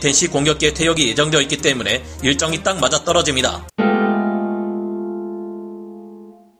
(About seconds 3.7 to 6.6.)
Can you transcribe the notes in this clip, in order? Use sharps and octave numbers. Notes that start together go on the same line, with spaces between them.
G#3 A3 B3 F4 G4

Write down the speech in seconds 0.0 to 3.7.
A10C 공격기의 퇴역이 예정되어 있기 때문에 일정이 딱 맞아 떨어집니다.